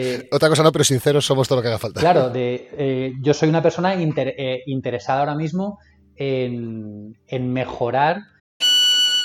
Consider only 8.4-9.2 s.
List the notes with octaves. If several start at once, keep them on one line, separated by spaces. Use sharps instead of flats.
F#6